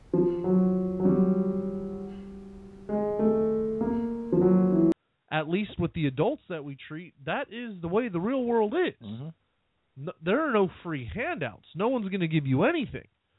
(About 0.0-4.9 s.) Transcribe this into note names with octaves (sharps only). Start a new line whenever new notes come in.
F3
F#3
F#3
G3
G#3
A3
A#3
F3
F#3
E3